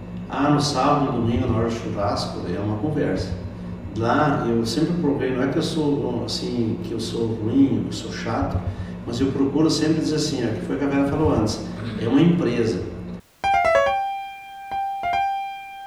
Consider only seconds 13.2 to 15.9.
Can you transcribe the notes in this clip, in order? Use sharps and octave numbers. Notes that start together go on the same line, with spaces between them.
G5
F5
E5
C#5
G5
G5
F5
G5